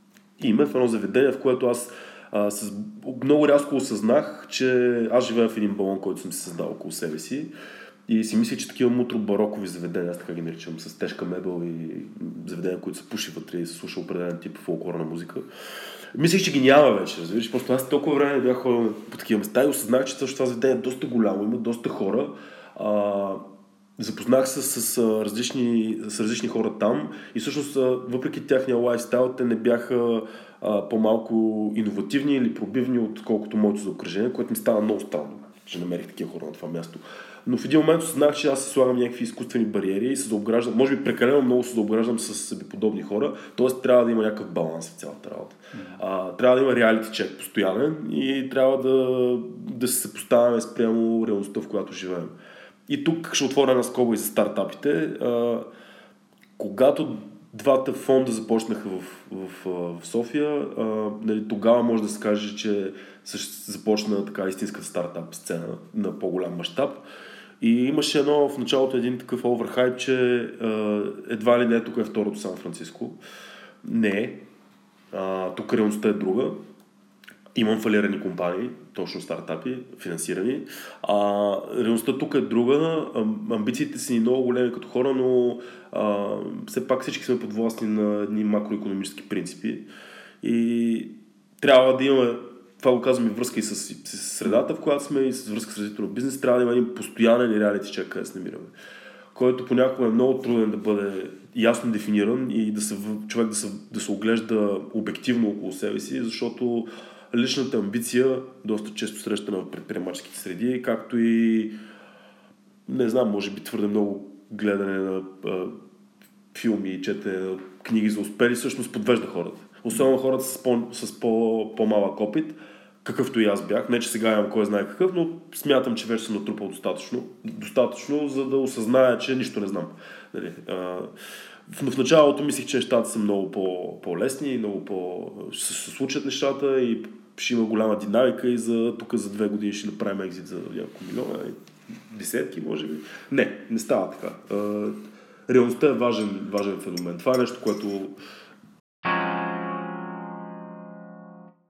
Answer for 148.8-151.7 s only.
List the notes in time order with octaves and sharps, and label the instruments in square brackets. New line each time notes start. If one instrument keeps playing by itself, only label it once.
[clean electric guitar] F3 F#3 G#3 C4 C#4 F#4